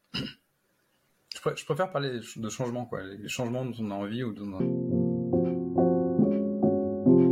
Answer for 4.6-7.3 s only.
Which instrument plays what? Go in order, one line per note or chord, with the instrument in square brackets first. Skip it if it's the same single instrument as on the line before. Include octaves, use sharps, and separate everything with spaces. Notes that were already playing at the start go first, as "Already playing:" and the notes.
Already playing: [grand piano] C3 F3 A#3
C3 F3 A#3
F3 C4 F#4 C5
F3 C4 F#4 C5
G#3 C#4 F#4 C#5
G#3 C#4 F#4 C#5
C3 F3 C4 F4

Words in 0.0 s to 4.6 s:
je, préfère parler de changements, quoi, les changements dont on a envie ou dont on